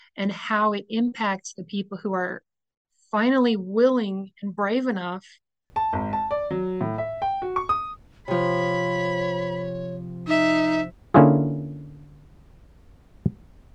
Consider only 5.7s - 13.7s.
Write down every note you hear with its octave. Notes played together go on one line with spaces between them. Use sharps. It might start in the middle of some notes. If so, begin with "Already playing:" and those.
A5
G#1
A5
D5
F#3
A2
E5
G5
F#4
C#6
D#6
C3 F3 C#5 B5
D#4 E5
D3 A#3 C#4 E4 F4 G#4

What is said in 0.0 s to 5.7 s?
and how it impacts the people who are finally willing and brave enough